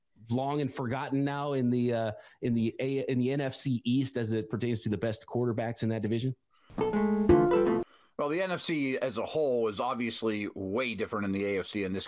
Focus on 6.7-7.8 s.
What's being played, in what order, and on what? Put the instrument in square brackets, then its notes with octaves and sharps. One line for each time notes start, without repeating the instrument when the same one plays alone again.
[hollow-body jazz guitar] B1 A4
G#3 A3
[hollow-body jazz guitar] D3 E3 A3 [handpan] F4
[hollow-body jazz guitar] G3 A4 B4
C2 B2 A3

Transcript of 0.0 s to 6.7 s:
long and forgotten now in the uh, in the A, in the NFC East as it pertains to the best quarterbacks in that division?